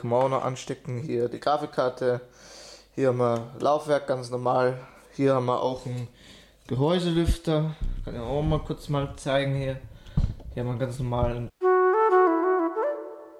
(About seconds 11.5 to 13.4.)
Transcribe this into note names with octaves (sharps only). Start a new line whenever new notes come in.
F#4
A4
F#4
E4
F#4
E4
A4
D5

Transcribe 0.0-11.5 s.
kann man auch noch anstecken, hier die Grafikkarte, hier haben wir Laufwerk ganz normal, hier haben wir auch einen Gehäuselüfter, kann ich auch mal kurz mal zeigen hier. Hier haben wir einen ganz normalen